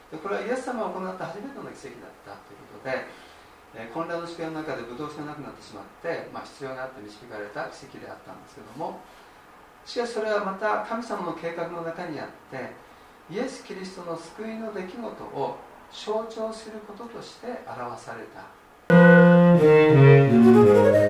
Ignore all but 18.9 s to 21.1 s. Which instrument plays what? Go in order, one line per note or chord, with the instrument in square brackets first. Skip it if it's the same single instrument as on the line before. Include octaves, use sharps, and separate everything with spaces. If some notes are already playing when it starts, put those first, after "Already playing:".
Already playing: [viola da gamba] F3 [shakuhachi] B4
[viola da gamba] D#3 [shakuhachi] A#4
[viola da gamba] C#3
[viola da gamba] A#2 [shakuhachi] F#4
[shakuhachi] F#4
G#4
[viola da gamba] G#2 [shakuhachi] G#4
[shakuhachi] A#4
C#5
D#5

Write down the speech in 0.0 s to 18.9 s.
でこれはイエス様が行った初めての奇跡だったということで、えー、混乱の試験の中でブドウ酒がなくなってしまって、まあ、必要があって導かれた奇跡であったんですけどもしかしそれはまた神様の計画の中にあってイエス・キリストの救いの出来事を象徴することとして表された